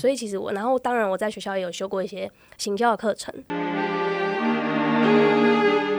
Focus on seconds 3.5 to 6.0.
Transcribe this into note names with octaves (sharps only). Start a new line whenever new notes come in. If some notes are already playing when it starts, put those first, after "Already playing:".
Already playing: F3 G#3 D4
G4
D#3 A#3 D4
G#4
G3 D4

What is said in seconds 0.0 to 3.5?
所以其实我，然后当然我在学校也有修过一些行销的课程，